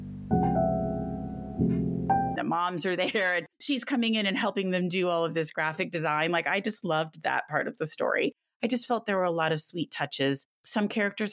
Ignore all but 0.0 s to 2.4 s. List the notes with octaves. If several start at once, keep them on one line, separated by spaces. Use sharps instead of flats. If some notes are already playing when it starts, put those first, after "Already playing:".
Already playing: G1
C#2 C3 F3 G#3 F#5
G5
E5 F#5
D2 C3 F3 G#3
G5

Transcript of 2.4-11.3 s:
the moms are there and she's coming in and helping them do all of this graphic design. Like I just loved that part of the story I just felt there were a lot of sweet touches. Some characters